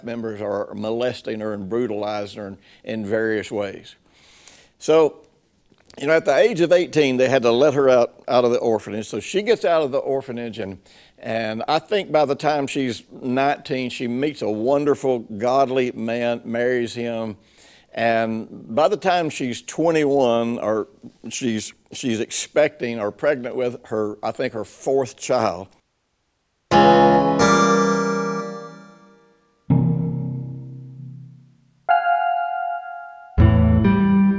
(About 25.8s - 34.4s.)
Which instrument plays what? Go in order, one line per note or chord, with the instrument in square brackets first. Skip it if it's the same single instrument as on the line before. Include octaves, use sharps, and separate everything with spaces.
[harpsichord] C#2 [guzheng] E3 C#4
[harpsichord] G3 A#3
[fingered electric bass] C3 E3 A#3
[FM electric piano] F5 F#5 G#5 F6
[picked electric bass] E2 A2 E3
G3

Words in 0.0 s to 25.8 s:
members are molesting her and brutalizing her in, in various ways. So, you know, at the age of 18, they had to let her out, out of the orphanage. So she gets out of the orphanage, and, and I think by the time she's 19, she meets a wonderful, godly man, marries him, and by the time she's 21, or she's, she's expecting or pregnant with her, I think her fourth child.